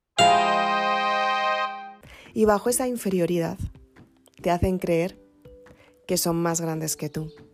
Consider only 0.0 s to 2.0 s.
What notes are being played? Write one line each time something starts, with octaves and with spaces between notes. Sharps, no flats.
F3 G#3 E4 C5 D#5 F5 G5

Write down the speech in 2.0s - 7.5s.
Y bajo esa inferioridad te hacen creer que son más grandes que tú,